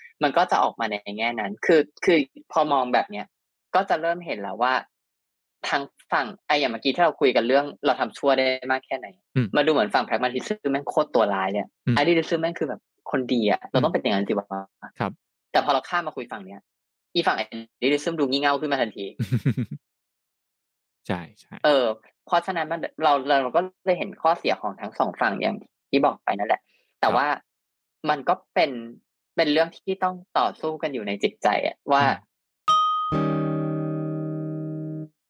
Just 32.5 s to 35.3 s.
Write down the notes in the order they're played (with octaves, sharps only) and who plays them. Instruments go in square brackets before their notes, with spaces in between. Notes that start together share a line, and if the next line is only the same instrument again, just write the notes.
[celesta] D#6 G7
[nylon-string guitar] D#3 G3 C#4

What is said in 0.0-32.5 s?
มันก็จะออกมาในแง่นั้น คือคือพอมองแบบเนี้ยก็จะเริ่มเห็นแล้วว่าทาง ฝั่งไอ้อย่างเมื่อกี้ที่เราคุยกันเรื่อง เราทำชั่วได้มากแค่ไหนอืมมาดูเหมือนฝั่ง pragmatism แม่งโคตรตัวร้ายเนี่ยอืม idealism แม่งคือแบบ คนดีอะเราต้องเป็นอย่างนั้นสิวะครับแต่พอเราข้ามมาคุยฝั่งเนี้ยอีฝั่งไอ้ดิซึมดูงี่เง่าขึ้นมาทันทีใช่ใช่เออเพราะฉะนั้นมันเราเราก็ได้เห็นข้อเสียของทั้งสองฝั่งอย่างที่บอกไปนั่นแหละแต่ว่ามันก็เป็นเป็นเรื่องที่ต้องต่อสู้กันอยู่ในจิตใจอะว่า